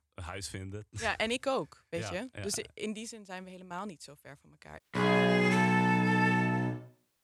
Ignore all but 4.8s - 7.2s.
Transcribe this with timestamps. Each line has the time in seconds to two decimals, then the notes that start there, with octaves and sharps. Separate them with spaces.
4.95 B1 G#4
5.51 A4